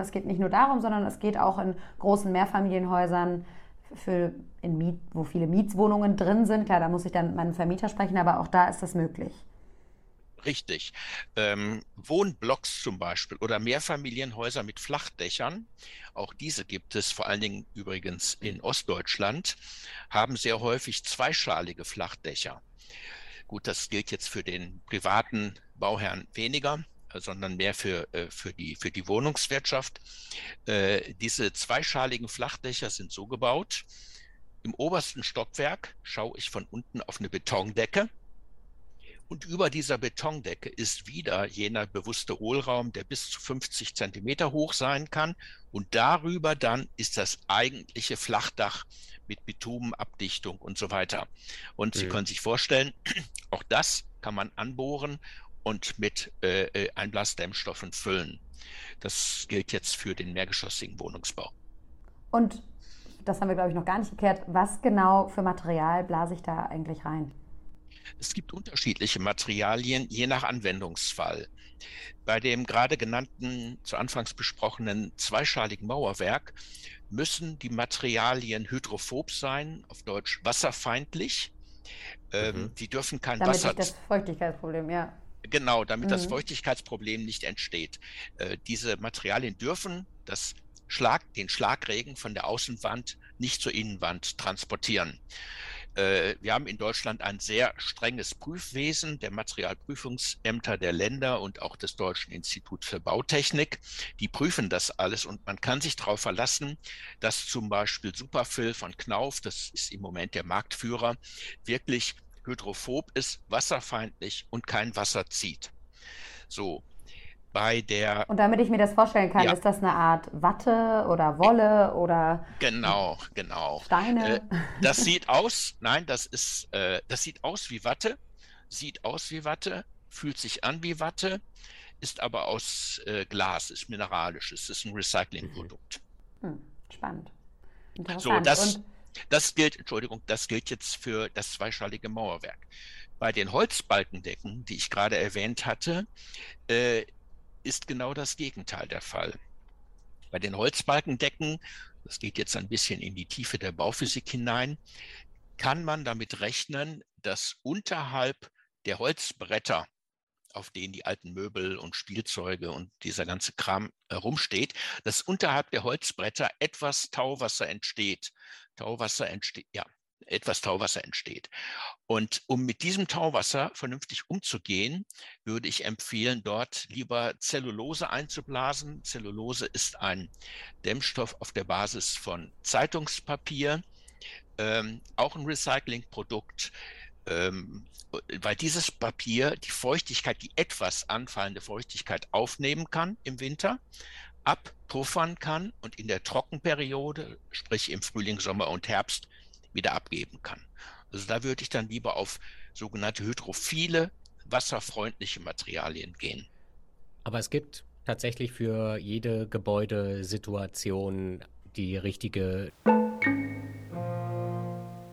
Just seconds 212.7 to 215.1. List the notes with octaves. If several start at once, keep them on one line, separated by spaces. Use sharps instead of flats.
A3 B4 A5
G#1 C#4 A#6 C#7
A#2 F3